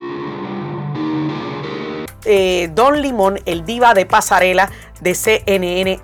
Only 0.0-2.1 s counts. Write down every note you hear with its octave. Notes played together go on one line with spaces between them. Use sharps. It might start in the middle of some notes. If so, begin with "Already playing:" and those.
Already playing: F4 G#4
D3
G3
G3
D3
D3
A#3 D#4 G4
D3
G3 F4 G#4
D3
D3 G4 A#4
A#3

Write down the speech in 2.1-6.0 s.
eh, Don Limón, el diva de pasarela de CNN.